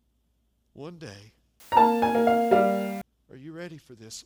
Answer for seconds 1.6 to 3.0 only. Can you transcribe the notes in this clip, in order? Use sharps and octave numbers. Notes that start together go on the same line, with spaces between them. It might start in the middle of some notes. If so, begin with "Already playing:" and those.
A#5
A#3 A5
G#5
A#3
F5
G3 F5